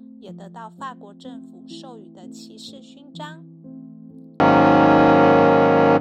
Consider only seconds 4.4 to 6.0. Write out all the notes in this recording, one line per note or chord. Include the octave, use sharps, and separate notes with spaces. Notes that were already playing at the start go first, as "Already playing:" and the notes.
Already playing: G#2 D#3 F#3 A#3 C#4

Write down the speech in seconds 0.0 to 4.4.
也得到法国政府授予的骑士勋章。